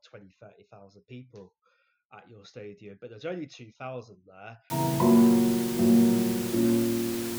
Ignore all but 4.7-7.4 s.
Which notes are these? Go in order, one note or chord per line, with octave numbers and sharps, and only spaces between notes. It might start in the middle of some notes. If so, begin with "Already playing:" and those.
Already playing: C#3 E3 B3 A#5
A#2 F#3 A#3 B5
A#2 F#3 A#3
A#2 A#3 C#4